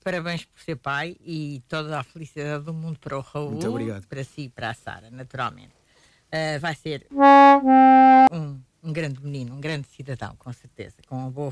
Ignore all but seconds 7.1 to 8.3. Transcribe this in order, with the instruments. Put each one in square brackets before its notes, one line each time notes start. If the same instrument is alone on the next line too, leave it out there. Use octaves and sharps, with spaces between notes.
[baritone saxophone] C#4
C4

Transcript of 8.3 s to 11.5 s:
um, um grande menino, um grande cidadão, com certeza, com uma boa